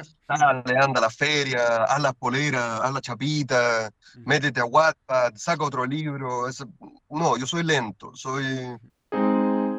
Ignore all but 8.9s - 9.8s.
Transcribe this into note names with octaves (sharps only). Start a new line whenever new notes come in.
G#3 C4 D#4 G#4